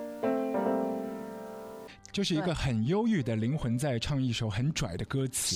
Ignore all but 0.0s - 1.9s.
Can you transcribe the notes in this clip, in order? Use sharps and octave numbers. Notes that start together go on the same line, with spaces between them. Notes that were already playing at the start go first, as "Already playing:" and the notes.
Already playing: A#3 D4
A3 C4
G3 A#3
A3 C4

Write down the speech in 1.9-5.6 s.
就是一个很忧郁的灵魂在唱一首很拽的歌词。